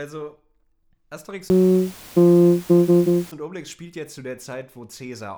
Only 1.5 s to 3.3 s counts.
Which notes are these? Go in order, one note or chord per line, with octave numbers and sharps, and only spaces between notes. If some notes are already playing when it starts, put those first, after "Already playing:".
Already playing: F#3
F3
F3
F3
F3